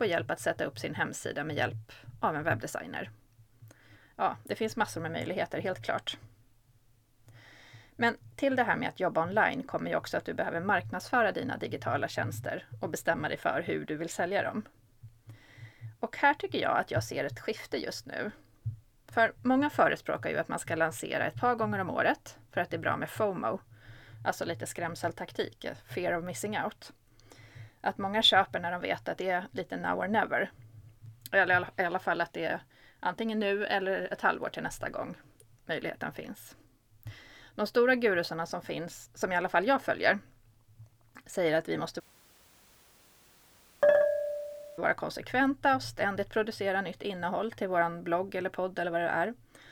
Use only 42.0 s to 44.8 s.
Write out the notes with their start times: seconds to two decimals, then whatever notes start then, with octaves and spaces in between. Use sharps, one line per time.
43.83 D5
43.89 D#5
43.95 D5
44.01 D#5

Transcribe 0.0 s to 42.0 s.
får hjälp att sätta upp sin hemsida med hjälp av en webbdesigner. Ja, det finns massor med möjligheter, helt klart. Men till det här med att jobba online kommer ju också att du behöver marknadsföra dina digitala tjänster och bestämma dig för hur du vill sälja dem. Och här tycker jag att jag ser ett skifte just nu för många förespråkar ju att man ska lansera ett par gånger om året för att det är bra med FOMO, alltså lite skrämseltaktik, fear of missing out. Att många köper när de vet att det är lite now or never. Eller i alla fall att det är antingen nu eller ett halvår till nästa gång möjligheten finns. De stora gurusarna som finns, som i alla fall jag följer, säger att vi måste